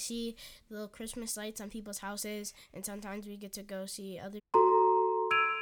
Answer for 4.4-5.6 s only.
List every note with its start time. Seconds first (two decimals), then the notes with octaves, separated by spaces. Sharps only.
4.54 F#4 A4 A#5 C6
5.31 E6 G#6 D7 D#7 F7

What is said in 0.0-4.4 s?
see the little Christmas lights on people's houses, and sometimes we get to go see other